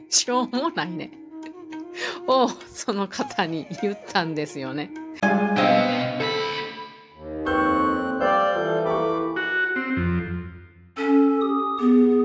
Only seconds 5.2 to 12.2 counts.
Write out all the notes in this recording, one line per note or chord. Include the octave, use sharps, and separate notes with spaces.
G3 G#3 F4 G#5
B2 C4 D4 D#5 F5 G5
D2 A4 B5
D#2
F2 C4 B4 C#6 E6 F#6 G6
G3 C5 D5 F5 G5 E6 G6
E3 F4 A4 C5
A#3 G4 A4 B5 C#6 D6
F#4
C4
F2
C#4 A4
G4 D#6
B3 G#4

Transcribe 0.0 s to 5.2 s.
しょうもないね。を、その方に言ったんですよね。